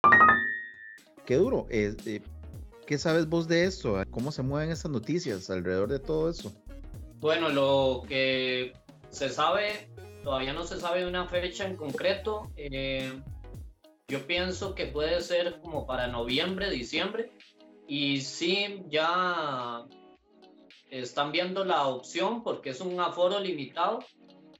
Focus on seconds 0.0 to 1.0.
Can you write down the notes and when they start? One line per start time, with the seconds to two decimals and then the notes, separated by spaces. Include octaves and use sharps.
0.04 D6
0.12 A#6
0.20 D#6
0.29 A6